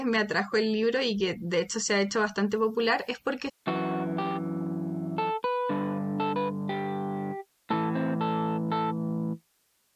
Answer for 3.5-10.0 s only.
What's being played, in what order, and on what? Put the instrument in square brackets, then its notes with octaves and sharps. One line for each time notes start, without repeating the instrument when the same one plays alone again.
[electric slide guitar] F#2 E3 F#4
G4
A4
B4
G2 D3
A4
B4
G4
A2 E3 A4
C4
A4
A4